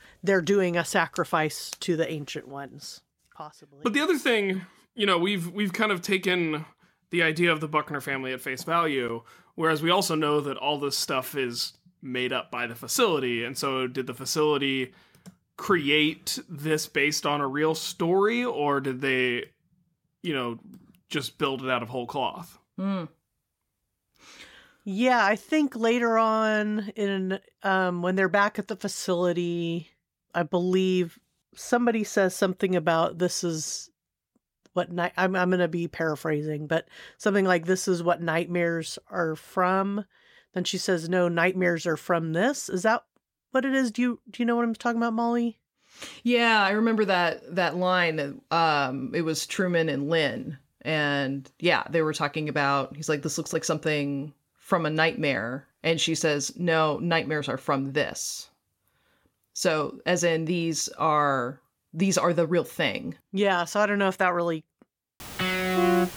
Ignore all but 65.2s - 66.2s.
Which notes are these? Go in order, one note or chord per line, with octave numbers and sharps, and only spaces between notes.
F#3
F4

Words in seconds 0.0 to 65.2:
they're doing a sacrifice to the ancient ones possibly. but the other thing you know we've we've kind of taken the idea of the buckner family at face value whereas we also know that all this stuff is made up by the facility and so did the facility create this based on a real story, or did they, you know, just build it out of whole cloth? Hmm. Yeah, I think later on in um when they're back at the facility, I believe somebody says something about this is what night I'm I'm going to be paraphrasing, but something like this is what nightmares are from. Then she says no, nightmares are from this. Is that what it is? Do you do you know what I'm talking about, Molly? Yeah, I remember that that line. Um, it was Truman and Lin, and yeah, they were talking about. He's like, "This looks like something from a nightmare," and she says, "No, nightmares are from this." So, as in, these are these are the real thing. Yeah, so I don't know if that really